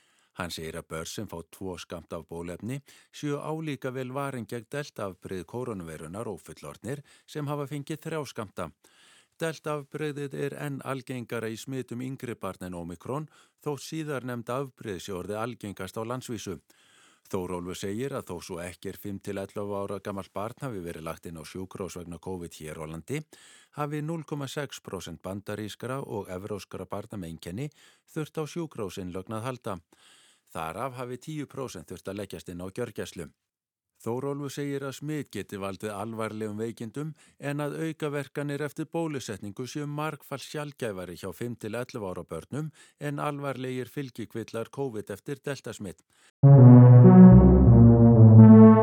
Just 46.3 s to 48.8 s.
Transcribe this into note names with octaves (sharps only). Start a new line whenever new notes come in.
C#3
B2
F#3
C2
A#2
A#2
A2
A3